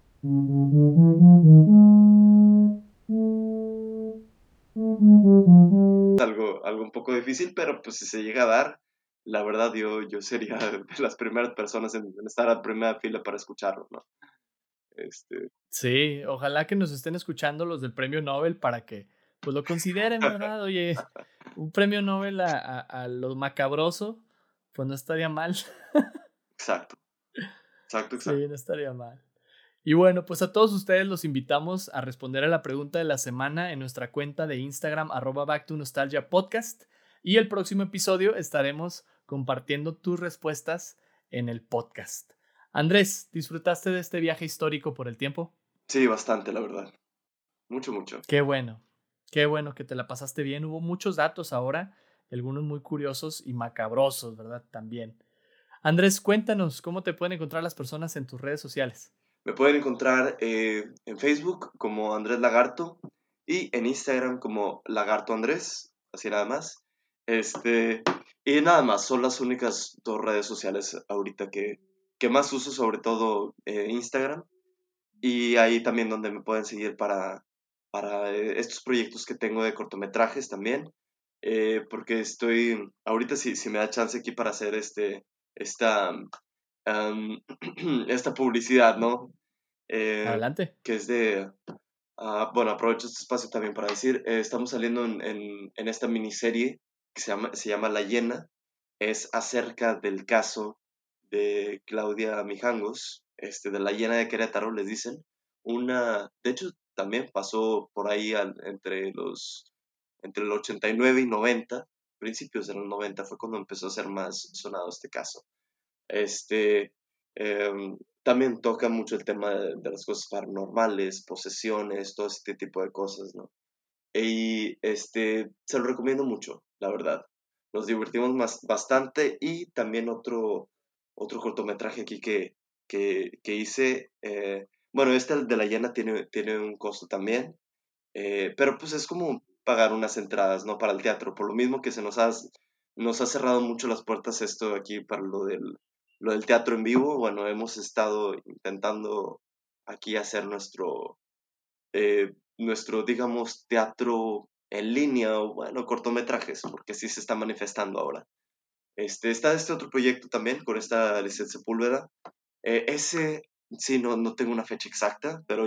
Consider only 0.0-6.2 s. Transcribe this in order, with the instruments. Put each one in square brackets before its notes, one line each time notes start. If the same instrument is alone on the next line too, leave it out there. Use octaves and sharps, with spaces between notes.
[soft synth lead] C#3
C#3
D3
E3
F3
D#3
G#3
A3
A3
G#3
G3
F3
G3